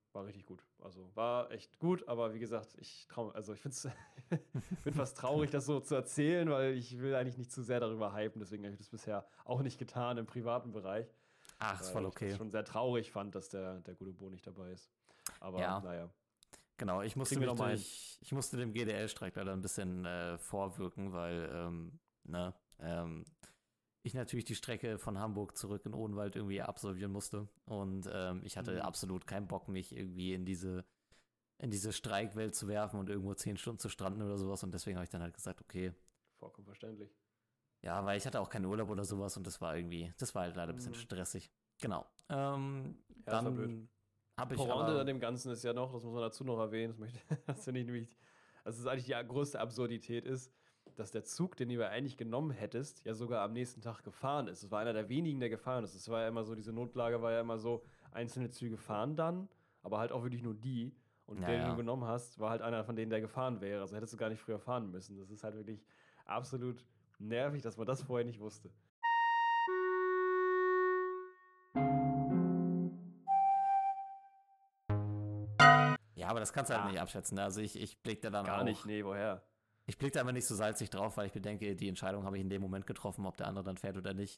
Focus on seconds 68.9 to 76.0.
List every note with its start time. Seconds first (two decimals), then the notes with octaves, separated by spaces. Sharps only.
69.04 A#5
69.68 F#4
71.75 C#2 D3 C4 G#4 F5
72.30 F3 G#3 C4 F#4
73.28 G5
74.90 G#2
75.60 D3 B3 D#5 F5 F#6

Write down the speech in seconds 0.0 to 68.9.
War richtig gut. Also war echt gut, aber wie gesagt, ich trau, also ich finde es fast traurig, das so zu erzählen, weil ich will eigentlich nicht zu sehr darüber hypen. Deswegen habe ich das bisher auch nicht getan im privaten Bereich. Ach, ist voll Ich okay. das schon sehr traurig fand, dass der, der gute Bo nicht dabei ist. Aber Ja. naja. Genau, ich musste, mich durch, ich musste dem GDL-Streik leider ein bisschen äh, vorwirken, weil ähm, ne, ähm, ich natürlich die Strecke von Hamburg zurück in Odenwald irgendwie absolvieren musste. Und ähm, ich hatte Mhm. absolut keinen Bock, mich irgendwie in diese, in diese Streikwelt zu werfen und irgendwo zehn Stunden zu stranden oder sowas. Und deswegen habe ich dann halt gesagt, okay, Vollkommen verständlich. Ja, weil ich hatte auch keinen Urlaub oder sowas und das war irgendwie, das war halt leider ein bisschen Mhm. stressig. Genau. Ähm, Ja, dann habe ich Pointe an dem Ganzen ist ja noch, das muss man dazu noch erwähnen, das, möchte, das finde ich nämlich, das ist eigentlich die größte Absurdität ist, dass der Zug, den du ja eigentlich genommen hättest, ja sogar am nächsten Tag gefahren ist. Es war einer der wenigen, der gefahren ist. Es war ja immer so, diese Notlage war ja immer so, einzelne Züge fahren dann, aber halt auch wirklich nur die. Und Ja, den, den du genommen hast, war halt einer von denen, der gefahren wäre. Also hättest du gar nicht früher fahren müssen. Das ist halt wirklich absolut nervig, dass man das vorher nicht wusste.